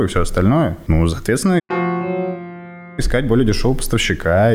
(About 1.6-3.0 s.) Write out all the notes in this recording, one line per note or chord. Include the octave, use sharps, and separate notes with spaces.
F3 F#4
F#3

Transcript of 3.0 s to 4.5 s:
искать более дешевого поставщика